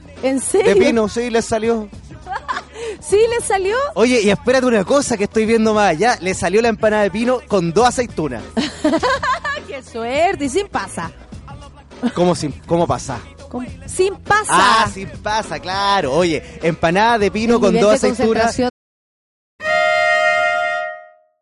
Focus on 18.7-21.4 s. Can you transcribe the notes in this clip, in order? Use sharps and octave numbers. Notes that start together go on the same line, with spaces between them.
D#5 F5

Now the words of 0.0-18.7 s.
¿En serio? De pino, sí, les salió. ¿Sí le salió? Oye, y espérate una cosa que estoy viendo más allá. Le salió la empanada de pino con dos aceitunas. ¡Ah, qué suerte! Y sin pasa. ¿Cómo, sin, cómo pasa? Con- sin pasa. Ah, sin pasa, claro. Oye, empanada de pino El con dos aceitunas.